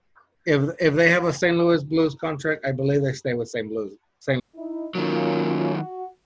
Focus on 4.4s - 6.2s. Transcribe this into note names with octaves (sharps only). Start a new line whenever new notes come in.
D#4 E4
D#3 F#3 A#3 C#4 F4
F#4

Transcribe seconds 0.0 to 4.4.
if if they have a St. Louis Blues contract, I believe they stay with St. Louis St.